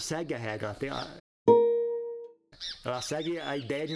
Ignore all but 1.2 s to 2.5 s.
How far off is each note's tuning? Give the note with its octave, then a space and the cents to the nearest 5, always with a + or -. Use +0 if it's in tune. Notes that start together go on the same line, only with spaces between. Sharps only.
A#4 +10